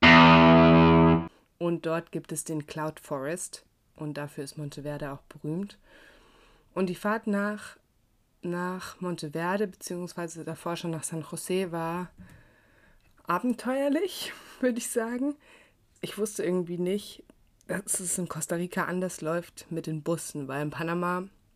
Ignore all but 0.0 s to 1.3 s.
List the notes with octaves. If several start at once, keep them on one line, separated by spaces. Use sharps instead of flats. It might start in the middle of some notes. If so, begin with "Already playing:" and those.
E2